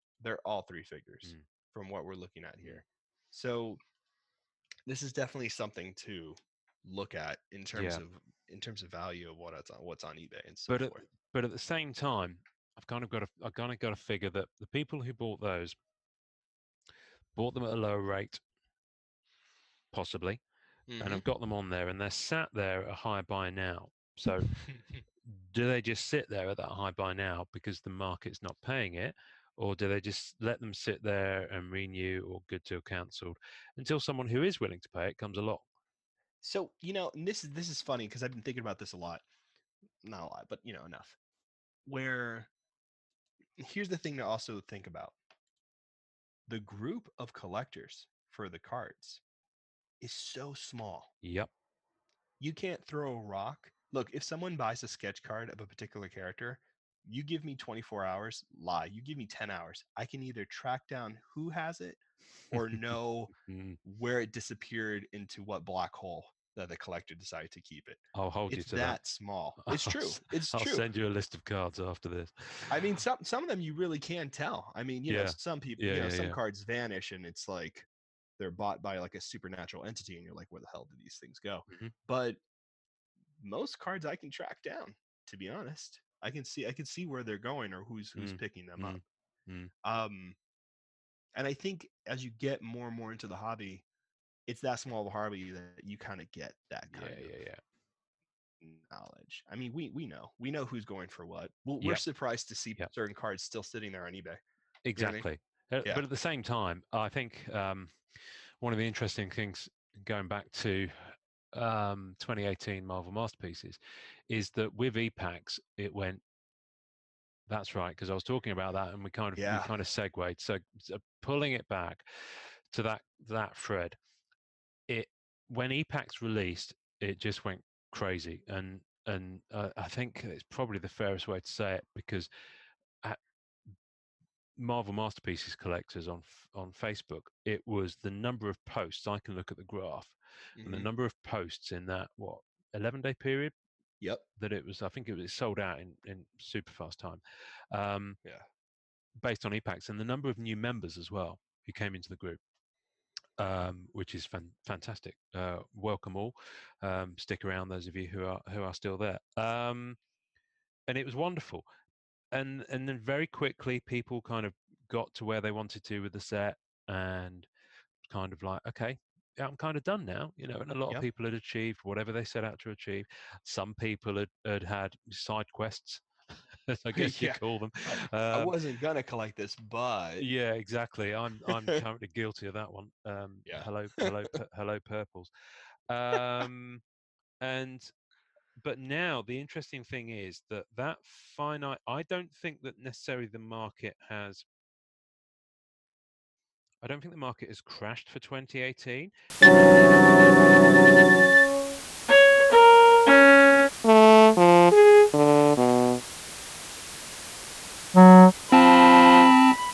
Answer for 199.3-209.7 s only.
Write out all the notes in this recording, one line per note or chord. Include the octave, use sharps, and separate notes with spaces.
G2 C3 E3 F#3 C#4 A6
C#5
A#4
C#4
A3
F3
G#4
D3
B2
F#3
F3 C4 A5 B5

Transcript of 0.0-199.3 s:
They're all three figures Mm. from what we're looking at here. So this is definitely something to look at in terms Yeah. of in terms of value of what it's on what's on eBay and so but at, forth. but at the same time, I've kind of got to I've kind of got to figure that the people who bought those bought them at a lower rate, possibly, and Mhm. have got them on there, and they're sat there at a high buy now. So do they just sit there at that high buy now because the market's not paying it, or do they just let them sit there and renew or good till cancelled until someone who is willing to pay it comes along? So you know, and this is this is funny because I've been thinking about this a lot. Not a lot, but you know, enough. Where here's the thing to also think about: the group of collectors for the cards is so small. Yep. You can't throw a rock. Look, if someone buys a sketch card of a particular character, you give me 24 hours, lie. You give me 10 hours. I can either track down who has it or know Mm, where it disappeared into what black hole that the collector decided to keep it. I'll hold you to that, that. small. It's I'll true. It's I'll true. send you a list of cards after this. I mean, some some of them you really can tell. I mean, you know, some people, Yeah, you know, yeah, some yeah. cards vanish and it's like they're bought by like a supernatural entity, and you're like, where the hell did these things go? Mhm. But most cards I can track down. To be honest, I can see I can see where they're going or who's who's Mm, picking them mm, up. mm. Um, and I think as you get more and more into the hobby, it's that small of a hobby that you kind of get that Yeah, kind yeah, of yeah. knowledge. I mean, we we know we know who's going for what. We're, we're surprised to see Yep. certain cards still sitting there on eBay. what I mean? Exactly. Uh, Yeah. But at the same time, I think um, one of the interesting things going back to um, 2018 Marvel Masterpieces is that with ePacks, it went. That's right, because I was talking about that, and we kind of Yeah. we kind of segued. So, so pulling it back to that that thread, it when ePacks released, it just went crazy, and and uh, I think it's probably the fairest way to say it because Marvel Masterpieces collectors on on Facebook, it was the number of posts. I can look at the graph, and the Mhm. number of posts in that what 11 day period Yep. that it was. I think it was sold out in in super fast time, um, Yeah. based on ePacks, and the number of new members as well who came into the group. Um, which is fan- fantastic. Uh, welcome all. Um, stick around, those of you who are who are still there. Um, and it was wonderful and and then very quickly people kind of got to where they wanted to with the set and kind of like okay yeah, i'm kind of done now you know and a lot of people had achieved whatever they set out to achieve some people had, had had side quests as i guess Yeah. you call them I Um, wasn't gonna collect this, but yeah exactly i'm i'm currently guilty of that one um Yeah. hello hello hello purples um and but now the interesting thing is that that finite i don't think that necessarily the market has i don't think the market has crashed for 2018